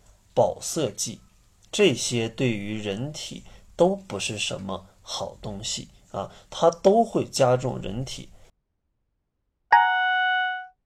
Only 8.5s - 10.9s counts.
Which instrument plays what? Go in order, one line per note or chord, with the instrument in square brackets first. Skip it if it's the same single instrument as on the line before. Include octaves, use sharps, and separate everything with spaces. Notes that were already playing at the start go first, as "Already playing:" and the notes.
[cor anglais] F#5 [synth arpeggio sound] G#5 A#5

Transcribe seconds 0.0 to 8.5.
保色剂，这些对于人体都不是什么好东西啊，它都会加重人体